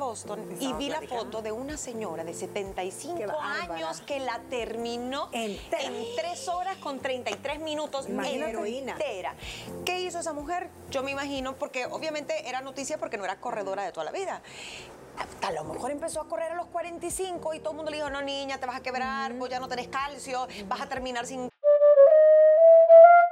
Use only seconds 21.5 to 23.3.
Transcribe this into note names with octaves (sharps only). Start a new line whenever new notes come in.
D5
D5
C#5
E5
D#5
E5
E5
F5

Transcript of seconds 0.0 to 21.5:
Boston y vi la foto de una señora de 75 Qué bárbara. años que la terminó Entera. en 3 horas con 33 minutos Imagínate. Heroína. entera. ¿Qué hizo esa mujer? Yo me imagino, porque obviamente era noticia porque no era corredora de toda la vida. A lo mejor empezó a correr a los 45 y todo el mundo le dijo, no niña, te vas a quebrar, vos ya no tenés calcio, vas a terminar sin